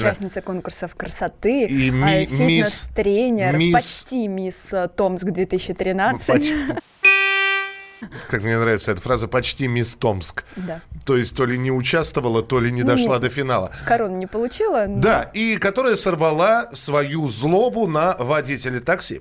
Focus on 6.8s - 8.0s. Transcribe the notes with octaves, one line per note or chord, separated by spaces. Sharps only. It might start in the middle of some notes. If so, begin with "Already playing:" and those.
G4 D#7